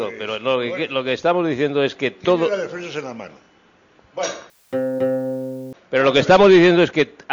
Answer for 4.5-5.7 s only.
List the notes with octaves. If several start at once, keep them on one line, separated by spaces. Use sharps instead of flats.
C3
C3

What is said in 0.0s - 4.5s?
no es. Pero lo que, Bueno. lo que estamos diciendo es que Tiene todo. las defensas en la mano. Bueno,